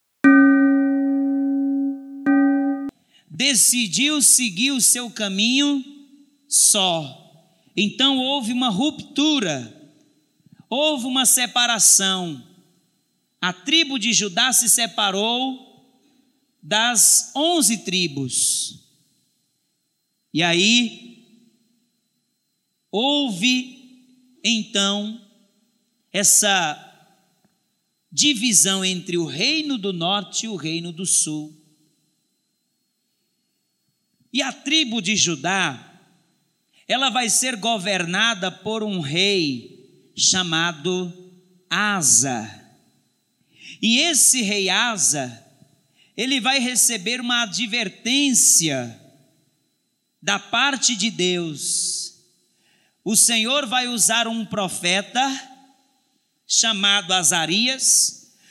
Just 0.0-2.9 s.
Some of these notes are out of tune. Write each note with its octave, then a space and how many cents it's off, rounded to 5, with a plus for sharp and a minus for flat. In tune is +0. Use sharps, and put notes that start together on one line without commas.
C#4 -10
C#4 +10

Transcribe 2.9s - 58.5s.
decidiu seguir o seu caminho só então houve uma ruptura, houve uma separação. A tribo de Judá se separou das onze tribos. E aí houve então essa divisão entre o reino do norte e o reino do sul. E a tribo de Judá ela vai ser governada por um rei chamado Asa. E esse rei Asa, ele vai receber uma advertência da parte de Deus. O Senhor vai usar um profeta chamado Azarias